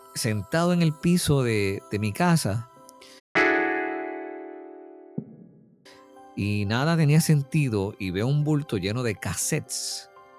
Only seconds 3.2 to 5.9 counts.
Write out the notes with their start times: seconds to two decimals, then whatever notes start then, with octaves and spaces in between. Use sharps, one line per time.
3.35 D4 E4 F#4 G#4 A4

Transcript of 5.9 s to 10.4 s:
y nada tenía sentido, y veo un bulto lleno de cassettes,